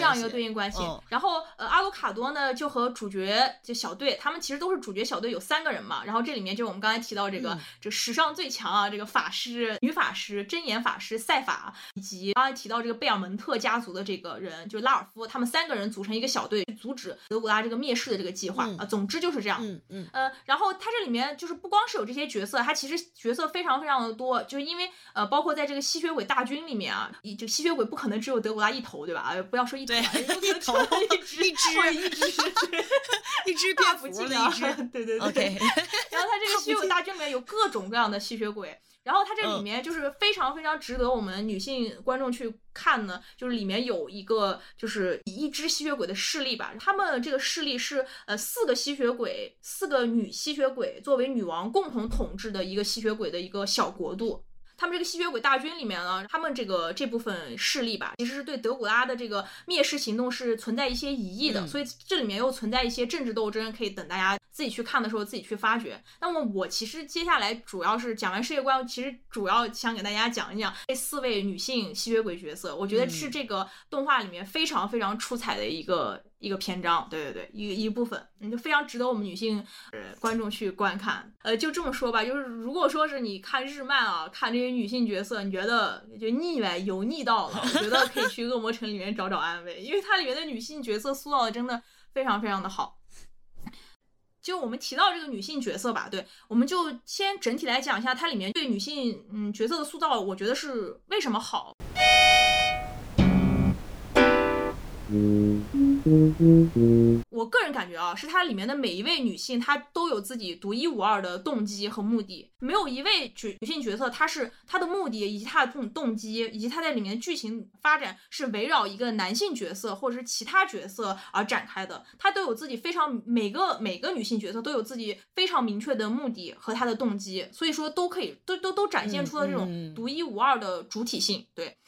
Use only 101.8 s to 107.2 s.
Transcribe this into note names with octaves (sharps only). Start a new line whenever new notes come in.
D#5 F#5
F#1 C2 C3 F#3
B3 C4 D4 E4 G4 B4
G#2
C#4
D#3
E3
A#2